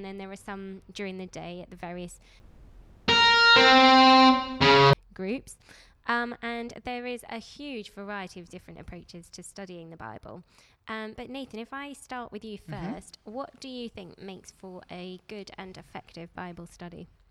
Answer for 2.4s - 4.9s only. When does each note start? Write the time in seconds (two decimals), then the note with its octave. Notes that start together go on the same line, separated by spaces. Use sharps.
3.09 A#4
3.56 C4
4.62 C#3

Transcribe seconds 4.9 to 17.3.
groups. Um, and there is a huge variety of different approaches to studying the Bible. Um, but Nathan, if I start with you 1st what do you think makes for a good and effective Bible study?